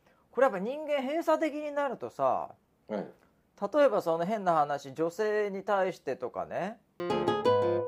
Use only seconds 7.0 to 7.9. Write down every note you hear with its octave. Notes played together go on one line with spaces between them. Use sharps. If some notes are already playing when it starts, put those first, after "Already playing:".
Already playing: F3
D2 G#4
D2 G#4
G#2 B4
F3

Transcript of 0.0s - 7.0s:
これやっぱ人間閉鎖的になるとさはい。例えばその変な話女性に対してとかね